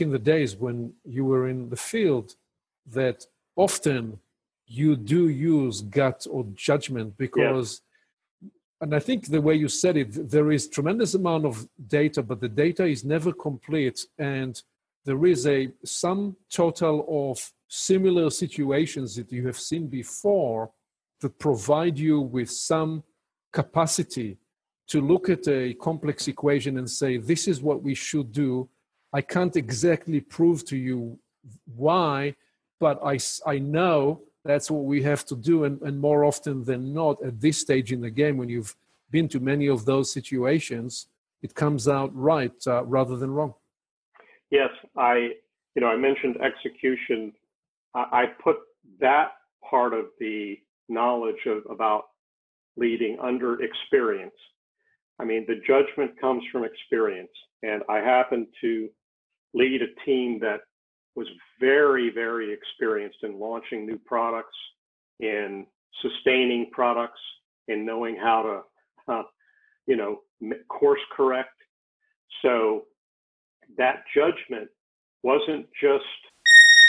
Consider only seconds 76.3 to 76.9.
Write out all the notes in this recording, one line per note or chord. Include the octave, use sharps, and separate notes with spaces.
A#6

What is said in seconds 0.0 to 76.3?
in the days when you were in the field that often you do use gut or judgment because and i think the way you said it there is tremendous amount of data but the data is never complete and there is a sum total of similar situations that you have seen before that provide you with some capacity to look at a complex equation and say this is what we should do i can't exactly prove to you why but I, I know that's what we have to do. And, and more often than not, at this stage in the game, when you've been to many of those situations, it comes out right uh, rather than wrong. Yes, I, you know, I mentioned execution. I, I put that part of the knowledge of, about leading under experience. I mean, the judgment comes from experience. And I happen to lead a team that was very, very experienced in launching new products, in sustaining products, in knowing how to, uh, you know, course correct. So that judgment wasn't just,